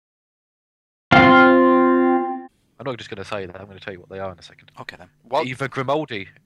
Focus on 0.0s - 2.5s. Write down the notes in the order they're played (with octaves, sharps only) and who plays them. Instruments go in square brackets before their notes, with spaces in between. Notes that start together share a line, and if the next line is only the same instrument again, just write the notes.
[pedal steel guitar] C4 F4 F5